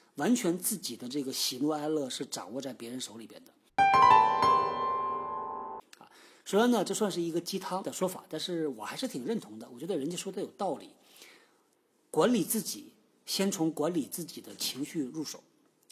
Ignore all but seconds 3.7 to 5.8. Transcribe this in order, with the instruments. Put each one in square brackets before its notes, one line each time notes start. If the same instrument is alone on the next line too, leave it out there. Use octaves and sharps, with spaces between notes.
[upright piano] G5
C6
B5
A5
C6